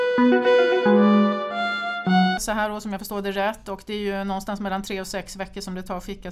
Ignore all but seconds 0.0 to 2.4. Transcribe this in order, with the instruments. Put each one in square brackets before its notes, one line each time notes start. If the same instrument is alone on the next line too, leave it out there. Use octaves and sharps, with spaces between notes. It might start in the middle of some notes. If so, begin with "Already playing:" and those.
Already playing: [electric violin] B4
[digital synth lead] B3
F#4
[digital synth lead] F#4 [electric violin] B4
[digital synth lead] F4
F#4
G#3
[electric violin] D5
F5
[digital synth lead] F#3 [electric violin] F#5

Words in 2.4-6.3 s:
så här som jag förstår det rätt och det är ju någonstans mellan tre och sex veckor som det tar att skicka